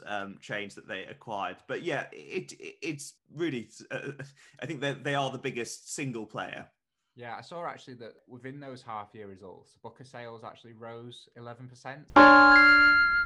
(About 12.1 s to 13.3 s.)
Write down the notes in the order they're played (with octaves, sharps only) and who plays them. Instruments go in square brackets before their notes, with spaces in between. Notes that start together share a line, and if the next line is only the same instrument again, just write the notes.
[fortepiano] D4 C#5 [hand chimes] G#5 C6 G#6 [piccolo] F6
[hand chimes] G#6 C7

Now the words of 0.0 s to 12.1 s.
um, chains that they acquired. But yeah, it, it it's really. Uh, I think they they are the biggest single player. Yeah, I saw actually that within those half year results, Booker sales actually rose 11%